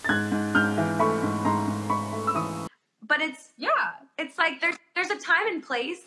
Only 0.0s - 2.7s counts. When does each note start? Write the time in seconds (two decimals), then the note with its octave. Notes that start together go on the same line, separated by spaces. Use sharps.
0.04 A6
0.09 G#2 F#6 G#6
0.32 G#2
0.55 G#2 F6 G6
0.78 E3
0.99 A3 B5 C#6
1.23 G#2
1.45 G#2 A#5 C6
1.68 G#2
1.90 G#2 B5 C#6
2.12 A3
2.27 E6
2.35 E3 C#6 D#6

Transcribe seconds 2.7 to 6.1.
But it's Yeah. it's like there's there's a time and place.